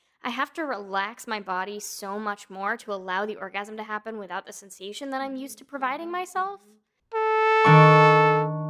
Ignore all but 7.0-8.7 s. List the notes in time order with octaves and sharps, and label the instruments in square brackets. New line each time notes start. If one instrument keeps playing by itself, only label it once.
[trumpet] A4
[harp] D#3 D4 C#6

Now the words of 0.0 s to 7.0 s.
I have to relax my body so much more to allow the orgasm to happen without the sensation that I'm used to providing myself.